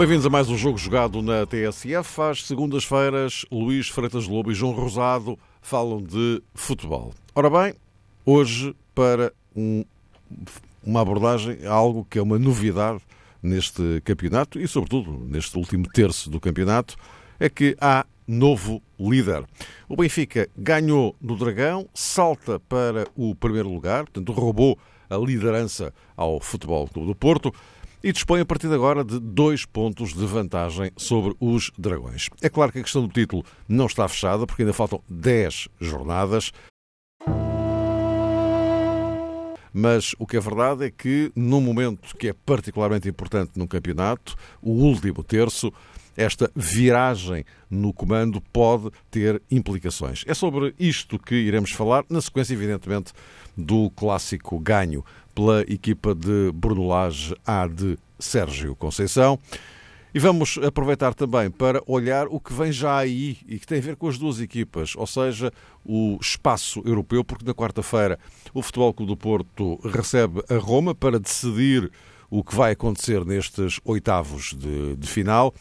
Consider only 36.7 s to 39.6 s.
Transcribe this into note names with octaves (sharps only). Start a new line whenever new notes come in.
D#2 A2 D#3 E4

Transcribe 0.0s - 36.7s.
Bem-vindos a mais um jogo jogado na TSF. Às segundas-feiras, Luís Freitas Lobo e João Rosado falam de futebol. Ora bem, hoje para um, uma abordagem a algo que é uma novidade neste campeonato e, sobretudo, neste último terço do campeonato, é que há novo líder. O Benfica ganhou no Dragão, salta para o primeiro lugar, portanto, roubou a liderança ao Futebol Clube do Porto e dispõe a partir de agora de dois pontos de vantagem sobre os Dragões. É claro que a questão do título não está fechada, porque ainda faltam 10 jornadas,